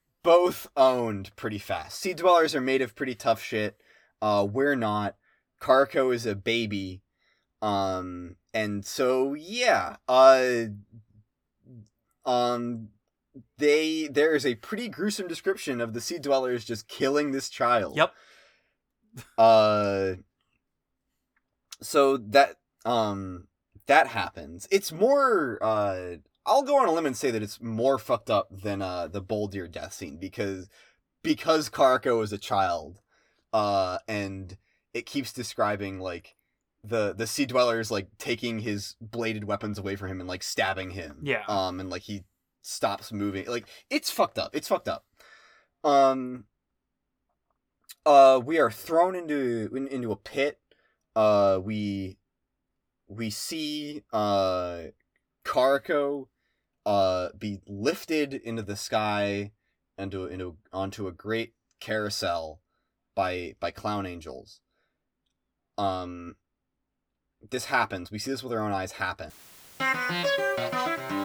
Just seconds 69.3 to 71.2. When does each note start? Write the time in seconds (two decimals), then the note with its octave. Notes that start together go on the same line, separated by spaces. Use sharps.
69.80 C4
69.94 B3
70.09 F3
70.24 C#5
70.38 G4
70.57 A#2
70.72 B3
70.86 E4
70.98 C3
71.09 G2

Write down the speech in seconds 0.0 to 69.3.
both owned pretty fast. Sea dwellers are made of pretty tough shit. Uh we're not. Karko is a baby. Um and so yeah uh um they there is a pretty gruesome description of the sea dwellers just killing this child. Yep. uh so that um that happens. It's more uh i'll go on a limb and say that it's more fucked up than uh the boldir death scene because because karko is a child uh and it keeps describing like the the sea dwellers like taking his bladed weapons away from him and like stabbing him Yeah. um and like he stops moving. Like it's fucked up. It's fucked up. Um uh we are thrown into in, into a pit. Uh we we see uh Karko uh be lifted into the sky and into into onto a great carousel by by clown angels. Um this happens. We see this with our own eyes happen.